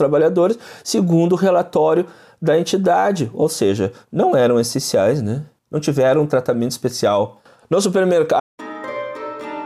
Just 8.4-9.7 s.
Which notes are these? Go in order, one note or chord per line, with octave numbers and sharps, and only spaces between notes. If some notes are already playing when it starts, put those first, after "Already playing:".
G#3 D#4 A4
C5 D5
D#4 A4
G3 D4 D#4 A5